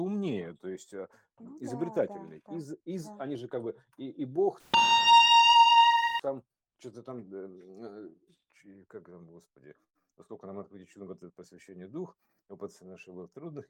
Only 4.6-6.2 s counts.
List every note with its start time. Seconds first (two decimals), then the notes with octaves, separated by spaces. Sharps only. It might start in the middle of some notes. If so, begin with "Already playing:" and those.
4.74 A#5